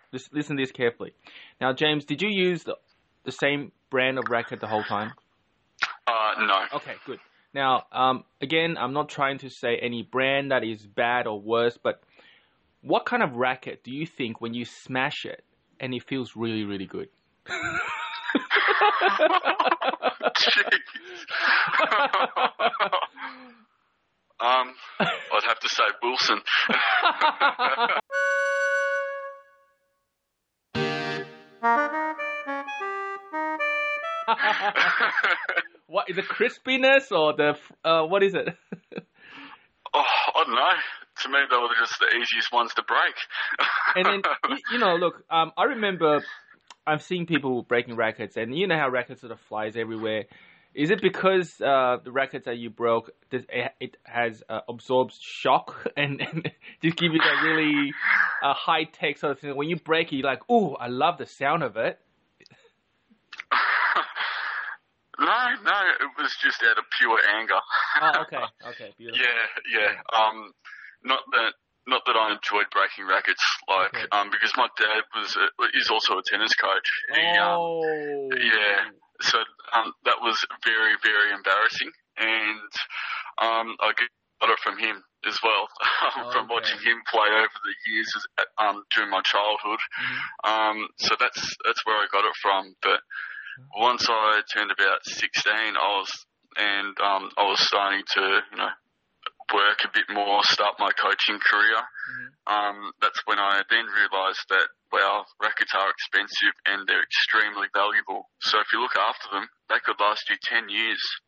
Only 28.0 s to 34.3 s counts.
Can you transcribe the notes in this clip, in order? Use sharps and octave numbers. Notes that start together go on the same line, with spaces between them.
C#5 F#6
D3 D#3 A#3 G4
A#3
D4
D#4
D5
C#4
G#5
G4
D#4
D5
E5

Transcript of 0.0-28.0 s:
Just listen to this carefully. Now, James, did you use the the same brand of racket the whole time? Uh, no. Okay, good. Now, um, again, I'm not trying to say any brand that is bad or worse, but what kind of racket do you think when you smash it and it feels really, really good? um, I'd have to say Wilson.